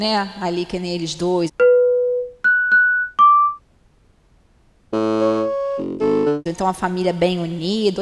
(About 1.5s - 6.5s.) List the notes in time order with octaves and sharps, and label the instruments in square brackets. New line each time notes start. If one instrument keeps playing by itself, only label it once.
[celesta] B4
F#6
F#6
D6
[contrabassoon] A2
[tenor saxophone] C#5
[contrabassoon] F#1
[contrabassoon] G#1 [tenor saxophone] A4
[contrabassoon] D3